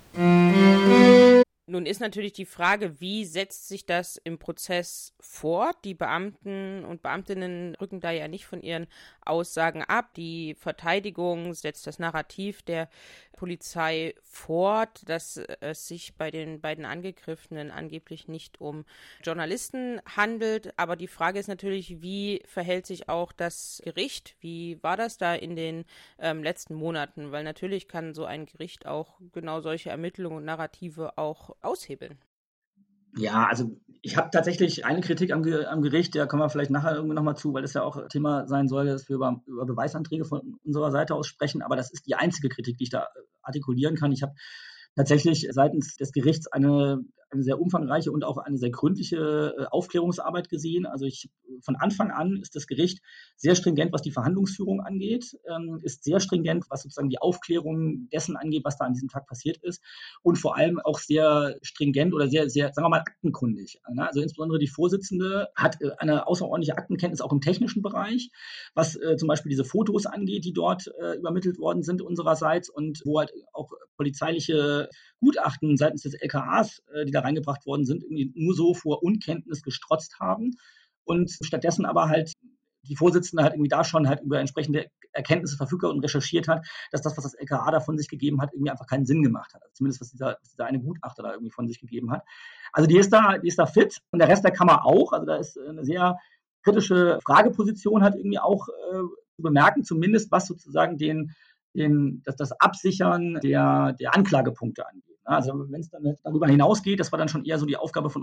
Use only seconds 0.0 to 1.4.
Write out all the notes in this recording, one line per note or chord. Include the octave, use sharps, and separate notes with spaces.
F3
G3
B3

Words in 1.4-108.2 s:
Nun ist natürlich die Frage, wie setzt sich das im Prozess fort? Die Beamten und Beamtinnen rücken da ja nicht von ihren Aussagen ab. Die Verteidigung setzt das Narrativ der Polizei fort, dass es sich bei den beiden Angegriffenen angeblich nicht um Journalisten handelt. Aber die Frage ist natürlich, wie verhält sich auch das Gericht? Wie war das da in den ähm, letzten Monaten? Weil natürlich kann so ein Gericht auch genau solche Ermittlungen und Narrative auch aushebeln? Ja, also ich habe tatsächlich eine Kritik am, am, Gericht, der kommen wir vielleicht nachher irgendwie nochmal zu, weil das ja auch Thema sein soll, dass wir über, über Beweisanträge von unserer Seite aus sprechen. Aber das ist die einzige Kritik, die ich da artikulieren kann. Ich habe tatsächlich seitens des Gerichts eine, eine sehr umfangreiche und auch eine sehr gründliche äh, Aufklärungsarbeit gesehen. Also ich von Anfang an ist das Gericht sehr stringent, was die Verhandlungsführung angeht, ähm, ist sehr stringent, was sozusagen die Aufklärung dessen angeht, was da an diesem Tag passiert ist und vor allem auch sehr stringent oder sehr, sehr, sagen wir mal, aktenkundig. Ne? Also insbesondere die Vorsitzende hat äh, eine außerordentliche Aktenkenntnis auch im technischen Bereich, was äh, zum Beispiel diese Fotos angeht, die dort übermittelt worden sind unsererseits und wo halt auch polizeiliche Gutachten seitens des LKAs, die da reingebracht worden sind, irgendwie nur so vor Unkenntnis gestrotzt haben und stattdessen aber halt die Vorsitzende halt irgendwie da schon halt über entsprechende Erkenntnisse verfügt und recherchiert hat, dass das, was das LKA da von sich gegeben hat, irgendwie einfach keinen Sinn gemacht hat. Also zumindest was dieser, was dieser eine Gutachter da irgendwie von sich gegeben hat. Also die ist da, die ist da fit und der Rest der Kammer auch. Also da ist eine sehr kritische Frageposition halt irgendwie auch äh, zu bemerken, zumindest was sozusagen den, den, das, das Absichern der, der Anklagepunkte angeht. Also wenn es dann darüber hinausgeht, das war dann schon eher so die Aufgabe von